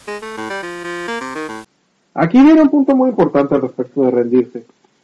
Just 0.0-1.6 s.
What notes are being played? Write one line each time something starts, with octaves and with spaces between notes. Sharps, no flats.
G#3
A3
A2
G3
F3
F3
A#3
C3
D#3
A2